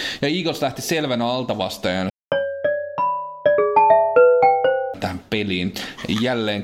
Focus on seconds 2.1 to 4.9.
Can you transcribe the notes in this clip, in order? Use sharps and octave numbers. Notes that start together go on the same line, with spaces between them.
C#5
D5
B5
D5
G#4
A5
E5
B4
G5
C5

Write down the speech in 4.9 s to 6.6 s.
tähän peliin. Jälleen